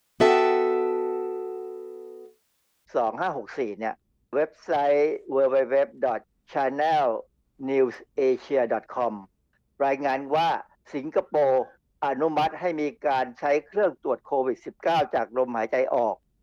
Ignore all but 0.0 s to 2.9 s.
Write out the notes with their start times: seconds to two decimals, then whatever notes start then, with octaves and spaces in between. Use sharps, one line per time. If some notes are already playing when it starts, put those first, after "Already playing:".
0.20 B3 F#4 A4 E5 G5 A5